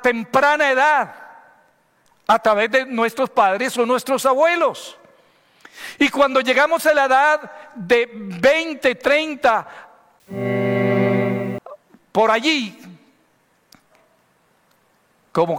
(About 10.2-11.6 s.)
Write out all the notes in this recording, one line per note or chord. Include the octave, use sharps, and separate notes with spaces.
B2 G3